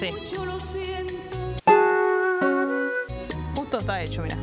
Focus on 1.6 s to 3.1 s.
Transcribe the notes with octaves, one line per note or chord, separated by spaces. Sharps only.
F#4 G#4 A5
C#4
B4